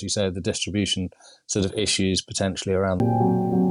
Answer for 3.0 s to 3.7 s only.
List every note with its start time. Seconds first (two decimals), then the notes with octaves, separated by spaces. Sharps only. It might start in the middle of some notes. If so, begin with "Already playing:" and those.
Already playing: A#2 F#3 G4 G5 G#5
3.20 F#3
3.52 F#3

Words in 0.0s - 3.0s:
you say, the distribution sort of issues potentially around